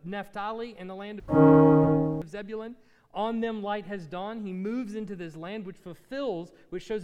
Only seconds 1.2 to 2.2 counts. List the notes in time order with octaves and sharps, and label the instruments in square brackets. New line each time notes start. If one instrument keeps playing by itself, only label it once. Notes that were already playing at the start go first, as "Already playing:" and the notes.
[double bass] D#3 C#4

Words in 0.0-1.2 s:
Naphtali and the land